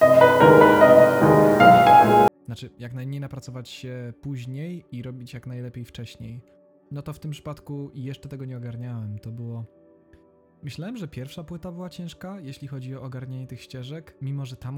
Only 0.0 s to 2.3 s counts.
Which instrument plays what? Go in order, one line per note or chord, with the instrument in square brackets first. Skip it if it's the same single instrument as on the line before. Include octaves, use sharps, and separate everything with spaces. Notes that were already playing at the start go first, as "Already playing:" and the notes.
[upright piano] F1 D#5
B4
D#2 D#3 G#3 A#4
B4
F1 D#5
D#2 D#3 G#3
B1 F5
G#5
A#2 G#3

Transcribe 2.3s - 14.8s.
znaczy, jak najmniej napracować się później i robić jak najlepiej wcześniej. No to w tym przypadku jeszcze tego nie ogarniałem. To było. Myślałem, że pierwsza płyta była ciężka, jeśli chodzi o ogarnianie tych ścieżek, mimo że tam